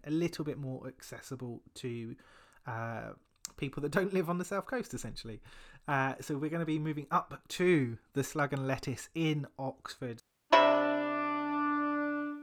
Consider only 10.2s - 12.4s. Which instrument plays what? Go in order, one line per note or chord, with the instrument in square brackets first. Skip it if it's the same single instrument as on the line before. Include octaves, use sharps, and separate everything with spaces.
[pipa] C3 E5 B5 [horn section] D4